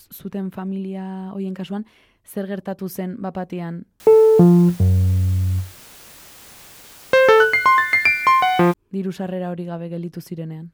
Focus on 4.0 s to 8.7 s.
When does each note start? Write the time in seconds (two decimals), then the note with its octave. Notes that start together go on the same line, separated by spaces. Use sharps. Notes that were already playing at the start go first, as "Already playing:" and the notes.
4.07 A4
4.39 F3
4.80 F#2
7.13 C5
7.29 A4
7.40 F#6
7.53 C7
7.66 C6
7.78 A6
7.93 C7
8.05 D7
8.27 C6
8.42 F#5
8.59 F3